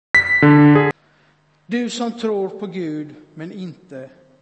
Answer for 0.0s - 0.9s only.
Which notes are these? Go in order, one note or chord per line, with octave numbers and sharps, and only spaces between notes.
B6
D3
G#4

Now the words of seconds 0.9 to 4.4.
Du som tror på Gud men inte